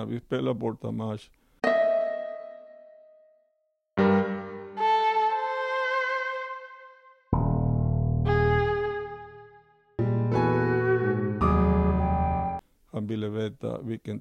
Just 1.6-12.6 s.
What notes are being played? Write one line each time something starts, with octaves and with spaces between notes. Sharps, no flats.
D#5 E5
G2 G3 A#4
A4
C5
D#1
G#4
A#2 G3 G#3
E2 F#4 A4 B4 G#5
G#2
F1 D#2 F#3 G#4 D6 D#6
G5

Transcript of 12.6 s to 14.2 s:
han ville veta vilken